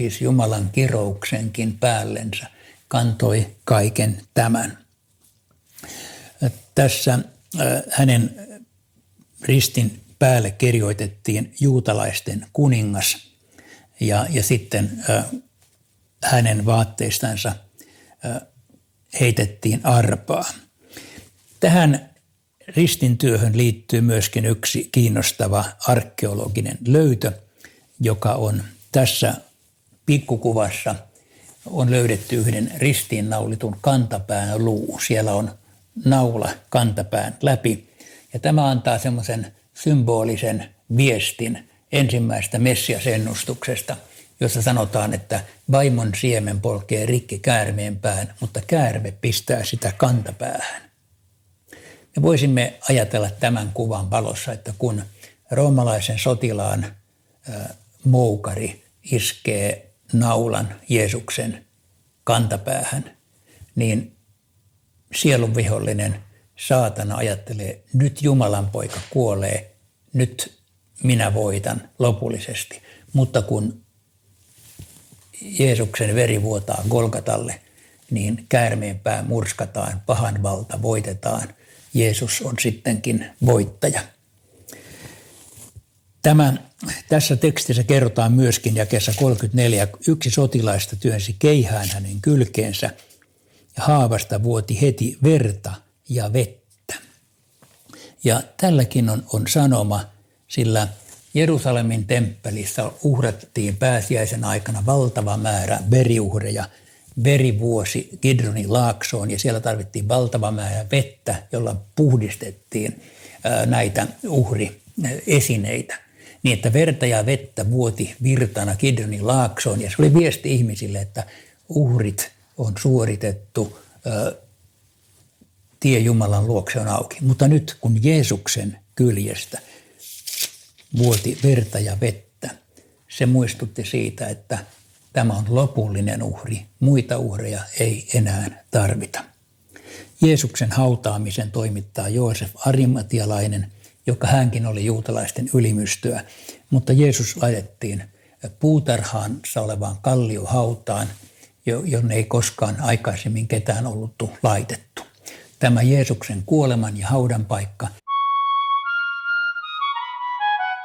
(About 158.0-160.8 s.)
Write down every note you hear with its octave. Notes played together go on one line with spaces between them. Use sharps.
C#6
F6
F6
F6
D#6
C#6
A#5
B5
B5
G#5
F#5